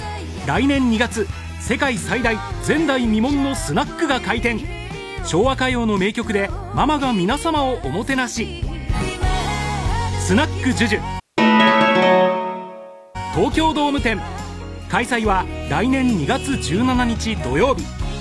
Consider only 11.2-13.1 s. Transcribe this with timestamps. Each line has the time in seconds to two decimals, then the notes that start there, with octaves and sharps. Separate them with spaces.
11.38 A3 B4 D#5
11.60 C#5 E5
11.67 A3
11.81 C#5 E5
11.95 F#3
12.02 D#5